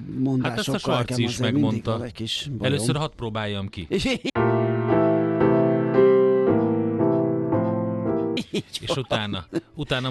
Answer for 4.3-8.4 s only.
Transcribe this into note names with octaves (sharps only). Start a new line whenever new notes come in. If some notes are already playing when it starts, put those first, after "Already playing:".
A#2 A3 E4 G4
E3 A3 E4 G4
C3 E3 A3 E4 G4
G3 C4 G4
A2 E3 A#3
C3 E3 A3 E4 G4
A2 F3 C4
E3 A#3 E4 G4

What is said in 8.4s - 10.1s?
és utána, utána